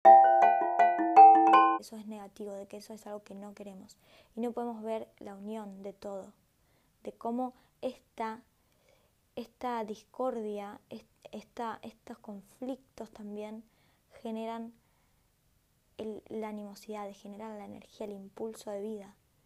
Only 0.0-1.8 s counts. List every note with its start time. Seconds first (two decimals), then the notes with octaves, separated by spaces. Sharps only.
0.05 F4 E5 G5
0.24 C5
0.42 C5 F5 A5
0.61 F4
0.79 C5 F5 A5
0.99 E4
1.16 A4 G5 A#5
1.35 E4
1.47 A#5
1.53 C5 A5 C6